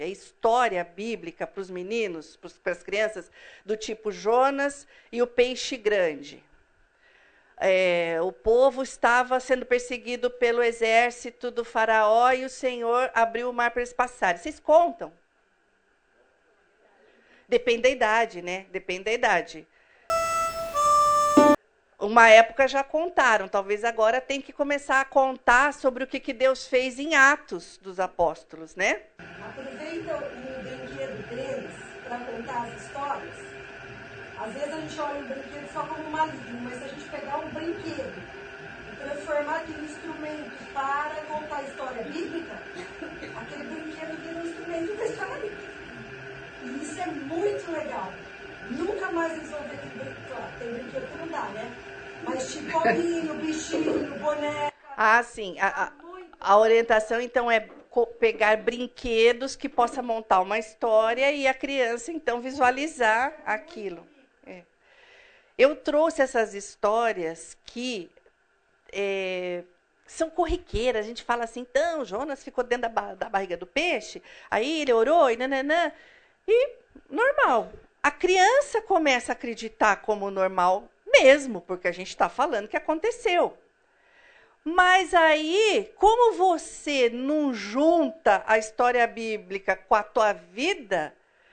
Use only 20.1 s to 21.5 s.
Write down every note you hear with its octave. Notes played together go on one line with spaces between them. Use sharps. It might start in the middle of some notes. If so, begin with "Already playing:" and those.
Already playing: E5
D5
D4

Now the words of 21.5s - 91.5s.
uma época já contaram, talvez agora tem que começar a contar sobre o que, que Deus fez em Atos dos Apóstolos, né? Aproveita o brinquedo deles para contar as histórias. Às vezes a gente olha o brinquedo só como uma mas se a gente pegar um brinquedo e transformar aquele instrumento para contar a história bíblica, aquele brinquedo vira um instrumento da história bíblica. E isso é muito legal. Nunca mais resolver aquele brinquedo. Tem brinquedo que não dá, né? Mas chicolinho, bichinho, boneca. Ah, sim. A, a, a orientação, então, é pegar brinquedos que possa montar uma história e a criança, então, visualizar aquilo. É. Eu trouxe essas histórias que é, são corriqueiras. A gente fala assim, então, Jonas ficou dentro da, da barriga do peixe, aí ele orou e nananã. E normal. A criança começa a acreditar como normal mesmo, porque a gente está falando que aconteceu. Mas aí, como você não junta a história bíblica com a tua vida,